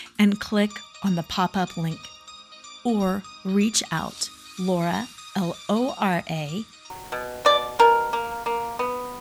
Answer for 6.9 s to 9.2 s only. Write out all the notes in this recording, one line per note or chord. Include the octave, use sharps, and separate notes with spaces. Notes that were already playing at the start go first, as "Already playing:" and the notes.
Already playing: F#3
B2
B2 D5
B2 A#4
A#3
A#3
B3